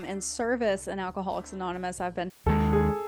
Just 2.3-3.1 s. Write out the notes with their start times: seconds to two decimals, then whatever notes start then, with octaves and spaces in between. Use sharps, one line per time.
2.46 D#2 D#3 G#3 A4
2.73 G#4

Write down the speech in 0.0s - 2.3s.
and service in Alcoholics Anonymous I've been